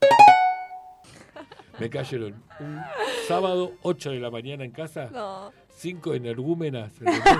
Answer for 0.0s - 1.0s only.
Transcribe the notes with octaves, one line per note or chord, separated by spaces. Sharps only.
C#5
A#5
G#5
F#5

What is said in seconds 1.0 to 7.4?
Me cayeron un sábado, 8 de la mañana en casa, No. 5 energúmenas.